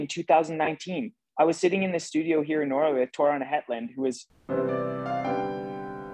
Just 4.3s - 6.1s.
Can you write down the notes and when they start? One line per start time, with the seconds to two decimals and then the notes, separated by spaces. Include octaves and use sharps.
4.49 C3 E3 G3 B3 C5
4.69 D5
5.06 F5
5.25 D3 G3 B3 G5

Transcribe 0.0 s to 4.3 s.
in 2019. I was sitting in the studio here in Norway with Tor Arne Hetland, who was